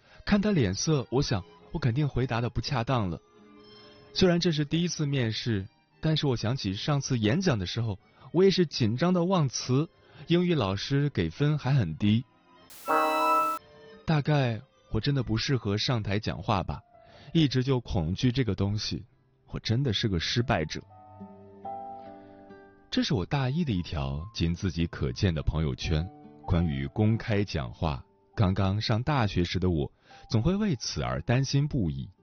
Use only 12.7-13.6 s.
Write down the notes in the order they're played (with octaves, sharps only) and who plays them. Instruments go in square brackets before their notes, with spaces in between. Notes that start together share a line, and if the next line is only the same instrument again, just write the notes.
[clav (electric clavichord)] D#3 C#4 [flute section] B5 [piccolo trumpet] E6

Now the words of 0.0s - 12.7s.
看他脸色，我想我肯定回答的不恰当了。虽然这是第一次面试，但是我想起上次演讲的时候，我也是紧张的忘词，英语老师给分还很低。